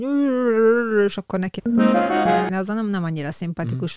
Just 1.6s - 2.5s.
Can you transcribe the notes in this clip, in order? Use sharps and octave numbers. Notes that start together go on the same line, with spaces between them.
A#3
G#3 C4 D#4
C#4 F4
D#4 F#4
F#3 F4 G#4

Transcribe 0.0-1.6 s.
hogy és akkor neki